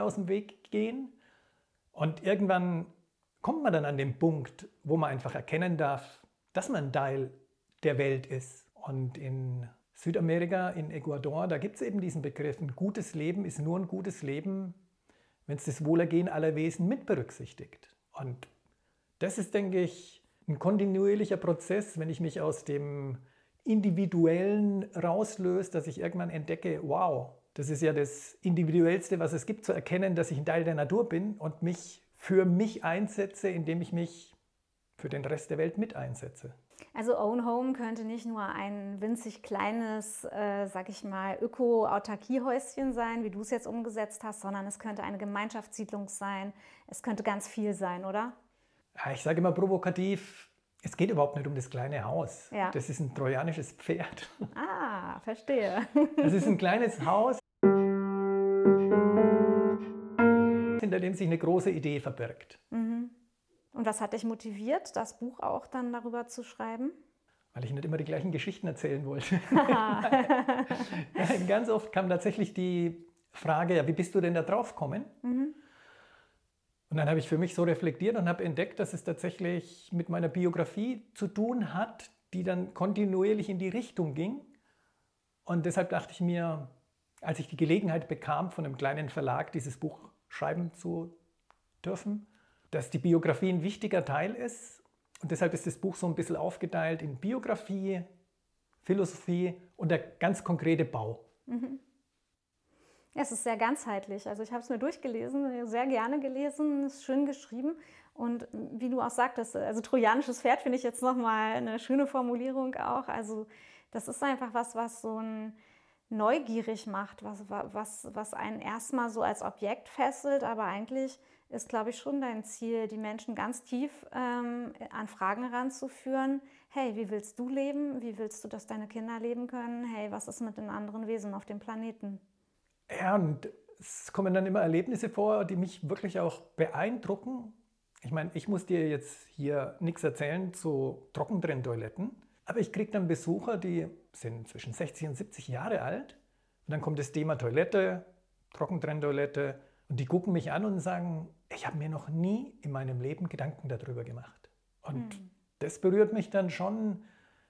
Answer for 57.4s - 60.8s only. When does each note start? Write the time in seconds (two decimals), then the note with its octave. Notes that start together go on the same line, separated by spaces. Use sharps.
57.63 G3
58.65 G3
58.91 G#3
59.17 A3
60.18 A#3